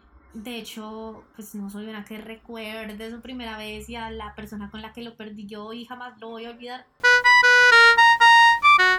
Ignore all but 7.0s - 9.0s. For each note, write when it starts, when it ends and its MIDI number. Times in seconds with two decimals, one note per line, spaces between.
7.04 7.17 71
7.25 7.42 83
7.43 7.67 71
7.72 7.91 70
7.98 8.13 82
8.21 8.53 82
8.63 8.77 86
8.79 8.94 66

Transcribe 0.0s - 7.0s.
de hecho, pues no soy una que recuerde su primera vez y a la persona con la que lo perdí yo y jamás lo voy a olvidar.